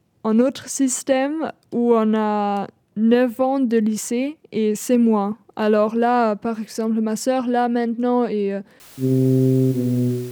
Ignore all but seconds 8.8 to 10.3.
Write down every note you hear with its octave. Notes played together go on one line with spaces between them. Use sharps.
C3
B2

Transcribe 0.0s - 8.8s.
un- autre système où on a 9 ans de lycée et c'est moins. Alors là, par exemple, ma sœur, là maintenant, et,